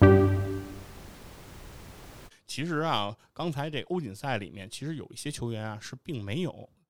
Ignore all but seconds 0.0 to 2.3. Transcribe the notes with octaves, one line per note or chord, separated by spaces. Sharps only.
G2 D4 G4